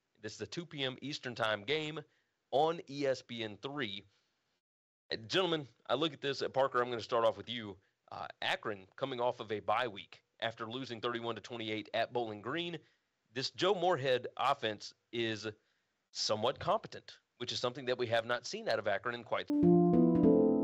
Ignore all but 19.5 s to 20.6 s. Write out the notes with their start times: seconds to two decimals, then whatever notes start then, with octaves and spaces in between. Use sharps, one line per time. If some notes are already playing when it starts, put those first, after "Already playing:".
Already playing: D4
19.63 F3 F4
19.93 B3 E4
20.15 D4
20.23 A3 C4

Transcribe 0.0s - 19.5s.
This is a 2 p.m. Eastern Time game on ESPN3. Gentlemen, I look at this. Parker, I'm going to start off with you. Uh, Akron coming off of a bye week after losing 31 to 28 at Bowling Green. This Joe Moorhead offense is somewhat competent, which is something that we have not seen out of Akron in quite